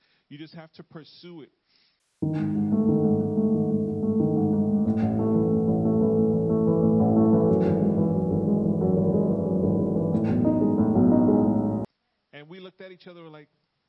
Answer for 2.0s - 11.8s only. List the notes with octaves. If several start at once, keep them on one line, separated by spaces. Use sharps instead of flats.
D#3
G#2
G#2
A3
D#3
G#2
G#2
A3
D#3
G#2
G#2
A3
D#3
G#2
G#2
A3
A2
A1
A3
E3
A2
A1
A3
E3
A2
A1
A3
E3
A2
A1
A3
E3
F#2
G#1
G#3
E3
F#2
G#1
G#3
E3
F#2
G#1
G#3
E3
F#2
G#1
G#3
E3
A2
B1
D#4
G#3
A2
B1
D#4
G#3
A2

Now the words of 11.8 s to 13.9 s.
And we looked at each other like,